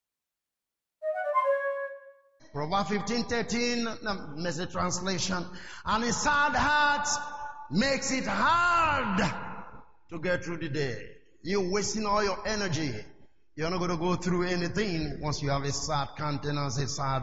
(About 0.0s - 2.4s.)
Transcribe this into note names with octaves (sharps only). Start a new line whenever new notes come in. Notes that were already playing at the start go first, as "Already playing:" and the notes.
D#5
F#5
D5
C6
C#5